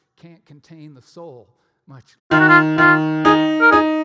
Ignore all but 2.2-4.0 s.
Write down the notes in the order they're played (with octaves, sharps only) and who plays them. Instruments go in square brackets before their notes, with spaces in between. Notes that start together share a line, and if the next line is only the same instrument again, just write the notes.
[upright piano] D#3 [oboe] F4
[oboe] F#4
F4
[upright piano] D#3 [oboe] F4
[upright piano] D#4 [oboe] G#4
[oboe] A#4
[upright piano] D#4 [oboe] G#4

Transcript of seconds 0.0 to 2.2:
can't contain the soul much